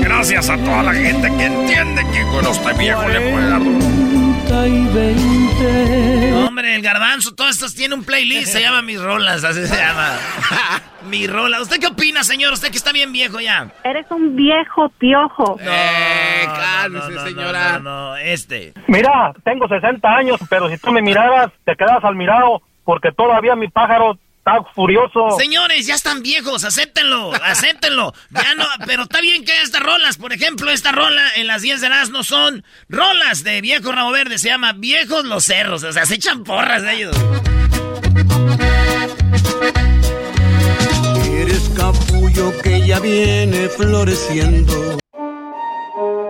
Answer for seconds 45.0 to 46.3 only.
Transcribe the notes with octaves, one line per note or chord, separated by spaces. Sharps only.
D4
A#5
G#3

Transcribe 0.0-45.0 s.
Gracias a toda la gente que entiende que con este viejo le puede dar. 40 y 20. Hombre, el Garbanzo, todas estas tiene un playlist, se llama Mis Rolas, así se llama. Mi rola. ¿Usted qué opina, señor? Usted que está bien viejo ya. Eres un viejo piojo. Eh, No, cálmese, no, no, señora. No, no, no, este. Mira, tengo 60 años, pero si tú me miraras, te quedas al mirado, porque todavía mi pájaro está furioso. Señores, ya están viejos, acéptenlo, acéptenlo. Ya no, pero está bien que haya estas rolas. Por ejemplo, esta rola en las 10 de las no son rolas de viejo rabo verde, se llama Viejos los Cerros. O sea, se echan porras de ellos. Eres capullo que ya viene floreciendo.